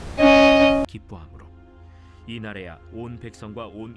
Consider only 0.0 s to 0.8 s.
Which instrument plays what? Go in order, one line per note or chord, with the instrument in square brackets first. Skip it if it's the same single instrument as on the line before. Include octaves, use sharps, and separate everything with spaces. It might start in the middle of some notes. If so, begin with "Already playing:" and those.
[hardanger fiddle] C#4 D#5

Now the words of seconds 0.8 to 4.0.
기뻐하므로 이날에야 온 백성과 온